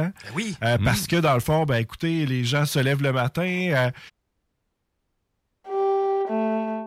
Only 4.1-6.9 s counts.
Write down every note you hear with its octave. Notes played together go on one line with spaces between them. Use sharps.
G4
A3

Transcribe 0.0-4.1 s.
Ben oui. Euh, parce mm. que, dans le fond, ben écoutez, les gens se lèvent le matin